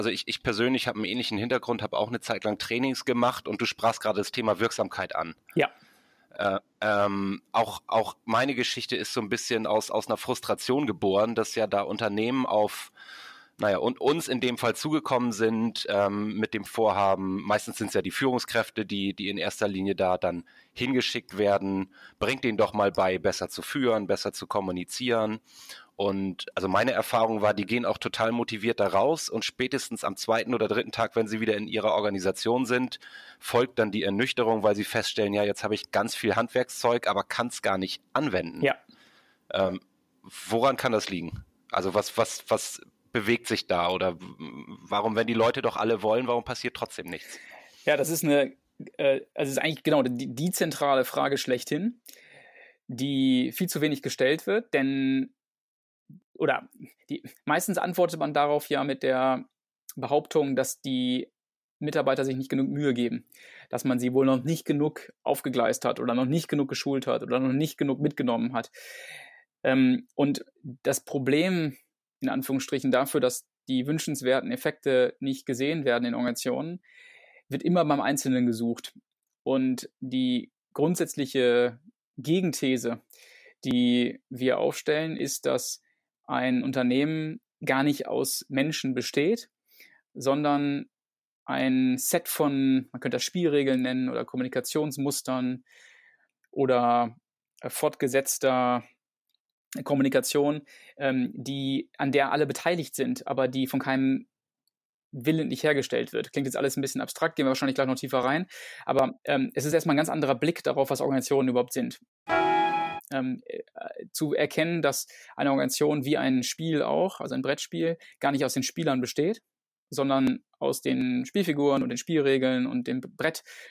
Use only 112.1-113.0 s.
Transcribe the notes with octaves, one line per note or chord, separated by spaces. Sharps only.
E4 F#4 G#5 F6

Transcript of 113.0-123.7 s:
Ähm, äh, zu erkennen, dass eine Organisation wie ein Spiel auch, also ein Brettspiel, gar nicht aus den Spielern besteht, sondern aus den Spielfiguren und den Spielregeln und dem Brett.